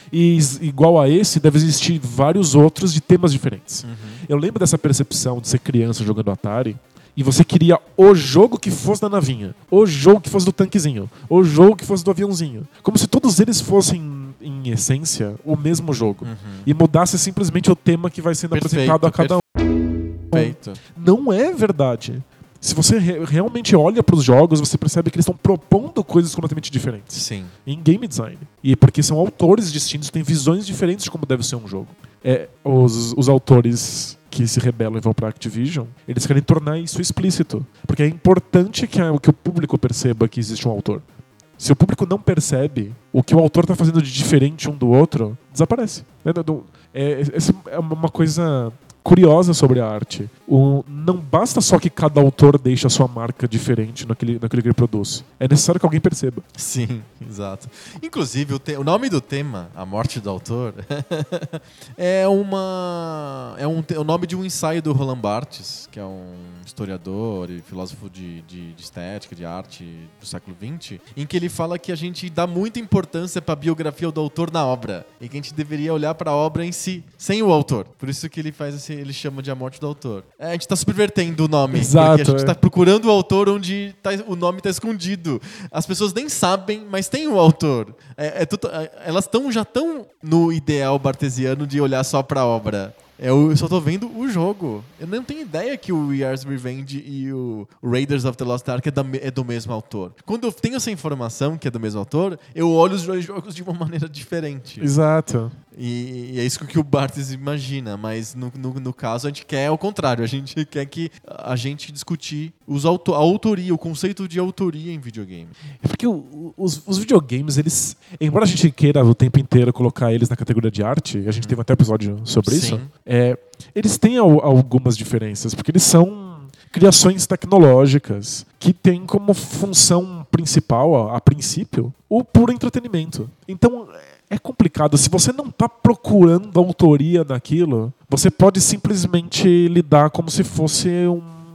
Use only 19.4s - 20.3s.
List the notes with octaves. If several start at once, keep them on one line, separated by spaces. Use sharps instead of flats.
A#1 F2 B3 E4 G#4